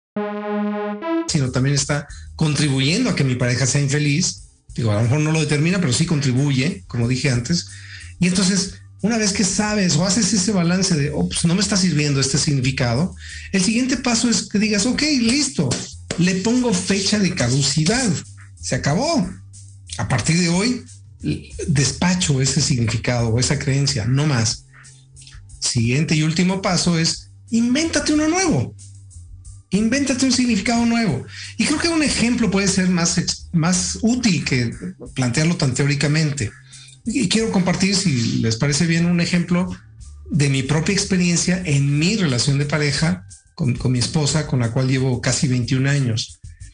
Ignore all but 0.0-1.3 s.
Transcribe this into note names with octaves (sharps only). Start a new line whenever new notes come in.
G#3
E4